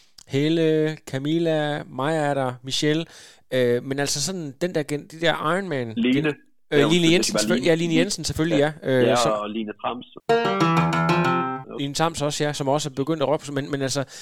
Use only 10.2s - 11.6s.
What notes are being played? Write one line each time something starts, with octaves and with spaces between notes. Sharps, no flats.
A#3
G3
E3
E2
E2
F3
C3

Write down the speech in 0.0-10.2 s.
Helle, Camilla, Maja er der, Michelle. Øh, men altså sådan, den der, de der Ironman... Line. Øh, Line Jensen, selvfølgelig, ja, Line Jensen selvfølgelig, ja. Ja, øh, ja som, og Line Trams.